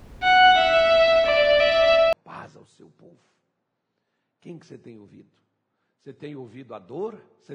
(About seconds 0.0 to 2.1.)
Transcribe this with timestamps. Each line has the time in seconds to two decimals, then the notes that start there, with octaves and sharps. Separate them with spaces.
0.24 F#5
0.58 E5
1.26 D5
1.60 E5